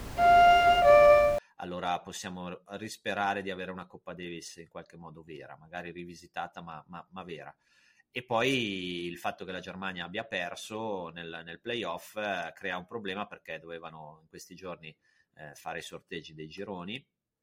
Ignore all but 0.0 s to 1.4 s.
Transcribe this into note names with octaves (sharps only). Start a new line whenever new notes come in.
F5
D5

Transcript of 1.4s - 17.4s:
allora possiamo risperare di avere una Coppa Davis in qualche modo vera, magari rivisitata ma, ma, ma vera. E poi il fatto che la Germania abbia perso nel, nel playoff eh, crea un problema perché dovevano in questi giorni eh, fare i sorteggi dei gironi